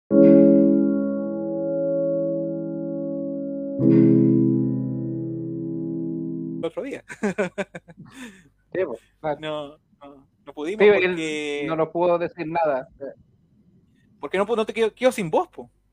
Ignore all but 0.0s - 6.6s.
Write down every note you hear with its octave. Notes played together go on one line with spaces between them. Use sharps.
E3 G#3 C#4
C3 E3 G#3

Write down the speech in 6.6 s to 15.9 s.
otro día. Sí, pues, claro. No, no, no pudimos Sí, porque, no lo pudo decir nada porque no, no te quedó, quedó sin voz, po.